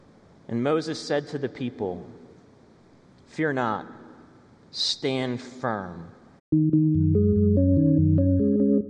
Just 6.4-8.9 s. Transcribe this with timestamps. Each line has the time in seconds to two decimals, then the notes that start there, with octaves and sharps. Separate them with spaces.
6.52 D#3
6.73 D#3
6.95 F#2
7.15 G#3
7.36 F#2
7.57 C#4
7.77 D#3
7.98 F#2
8.18 C#4
8.39 G#3
8.60 C#4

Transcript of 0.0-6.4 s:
And Moses said to the people, Fear not, stand firm,